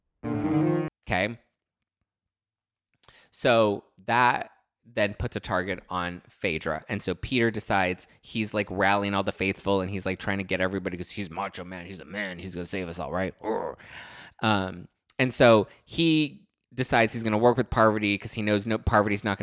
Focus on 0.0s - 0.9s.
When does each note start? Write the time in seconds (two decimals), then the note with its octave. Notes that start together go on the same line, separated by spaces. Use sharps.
0.24 A#2 D3
0.34 A2
0.43 G2 D#3
0.53 D3
0.62 D#3 F3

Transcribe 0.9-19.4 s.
Okay. So that then puts a target on Phaedra. And so Peter decides he's like rallying all the faithful and he's like trying to get everybody because he's macho man. He's a man. He's to save us all, right? Um, and so he decides he's to work with Parvati because he knows no Parvati's not